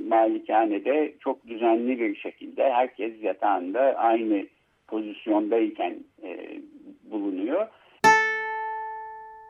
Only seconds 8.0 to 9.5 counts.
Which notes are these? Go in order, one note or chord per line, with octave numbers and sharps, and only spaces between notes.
A4